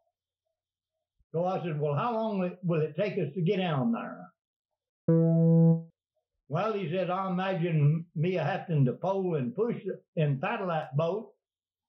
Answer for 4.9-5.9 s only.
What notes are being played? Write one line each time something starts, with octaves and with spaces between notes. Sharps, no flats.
E3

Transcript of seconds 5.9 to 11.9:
Well, he said, "I imagine me having to pull and push and paddle that boat."